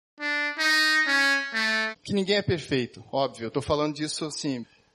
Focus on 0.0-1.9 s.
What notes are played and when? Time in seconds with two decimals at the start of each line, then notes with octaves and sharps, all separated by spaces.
0.20 D4
0.58 D#4
1.07 C#4
1.54 A3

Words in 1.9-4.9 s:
que ninguém é perfeito. Óbvio, eu tô falando disso assim,